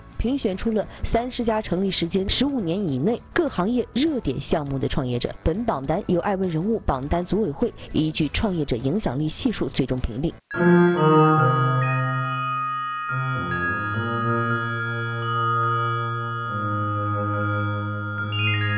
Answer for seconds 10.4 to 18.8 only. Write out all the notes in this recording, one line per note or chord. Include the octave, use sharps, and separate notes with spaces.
G#6
F3 F6
D#3 D#6
C3 F6
A#6 D#7
D#6
C3 F6
F2
G#6
G#2
A#2 D#6
A#2 F6
A#2 F6
F6
D#6
F6
G#2
F6
G#2 F6
F7
D#7
C7
A#6
G#6